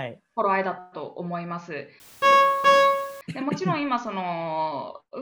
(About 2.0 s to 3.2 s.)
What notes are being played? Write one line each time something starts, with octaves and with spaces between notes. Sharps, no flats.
C#5
C#5